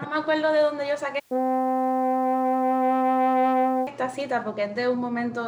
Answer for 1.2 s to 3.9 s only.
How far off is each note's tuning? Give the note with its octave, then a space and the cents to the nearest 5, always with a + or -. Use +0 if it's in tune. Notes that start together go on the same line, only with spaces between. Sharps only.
C4 -20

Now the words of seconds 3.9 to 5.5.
esta cita, porque es de un momento